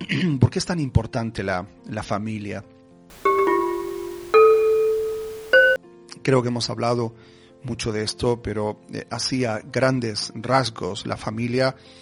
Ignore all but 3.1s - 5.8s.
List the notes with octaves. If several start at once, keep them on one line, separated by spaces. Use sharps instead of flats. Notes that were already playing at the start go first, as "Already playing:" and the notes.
G4
G4
F4
A4
C5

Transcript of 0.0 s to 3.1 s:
¿por qué es tan importante la, la familia?